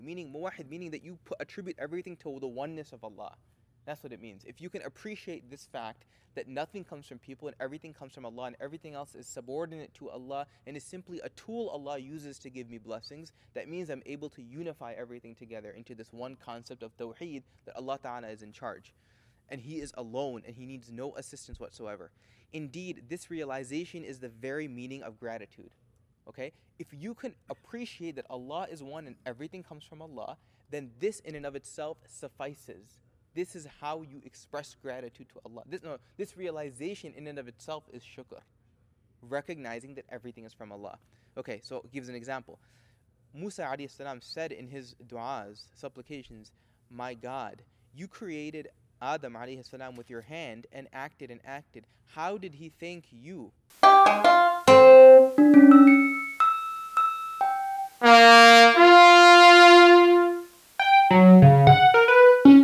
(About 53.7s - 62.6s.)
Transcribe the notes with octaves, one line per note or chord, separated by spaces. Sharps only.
G4
G#3
F4
C4
D4
C#4
E6
C#7
E6
E6
G5
A#3
F4
G5
F#3
C#3
F#5
A#4
B4
C#4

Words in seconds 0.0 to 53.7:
Meaning, muwahid, meaning that you put, attribute everything to the oneness of Allah. That's what it means. If you can appreciate this fact that nothing comes from people and everything comes from Allah and everything else is subordinate to Allah and is simply a tool Allah uses to give me blessings, that means I'm able to unify everything together into this one concept of tawheed that Allah Ta'ala is in charge and he is alone and he needs no assistance whatsoever. Indeed, this realization is the very meaning of gratitude. Okay? If you can appreciate that Allah is one and everything comes from Allah, then this in and of itself suffices. This is how you express gratitude to Allah. This, no, this realization in and of itself is shukr. Recognizing that everything is from Allah. Okay, so it gives an example. Musa salam said in his du'as, supplications, My God, you created Adam salam with your hand and acted and acted, how did he thank you?